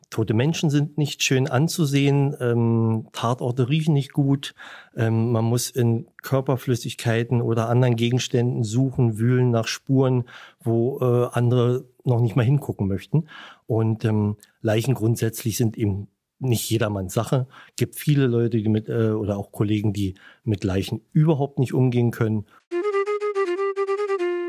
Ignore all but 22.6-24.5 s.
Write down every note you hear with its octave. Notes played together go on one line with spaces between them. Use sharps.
F4
G#4
G4
G#4
G#4
G4
F4
G4
G4
G4
G#4
G4
F4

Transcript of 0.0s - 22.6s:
Tote Menschen sind nicht schön anzusehen. Ähm, Tatorte riechen nicht gut. Ähm, man muss in Körperflüssigkeiten oder anderen Gegenständen suchen, wühlen nach Spuren, wo äh, andere noch nicht mal hingucken möchten. Und ähm, Leichen grundsätzlich sind eben nicht jedermanns Sache. Gibt viele Leute, die mit äh, oder auch Kollegen, die mit Leichen überhaupt nicht umgehen können.